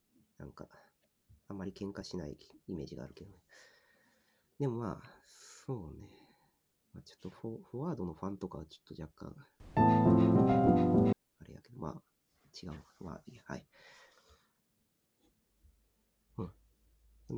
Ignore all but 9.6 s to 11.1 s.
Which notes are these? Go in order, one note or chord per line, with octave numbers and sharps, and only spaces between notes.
A2 E3 B3 A5
A2 F3 C4
B2 G3 C4
F5
G2 F3 B3
A2 G3 B3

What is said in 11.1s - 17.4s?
あれやけど、まあ、違う。まあ、はい。うん。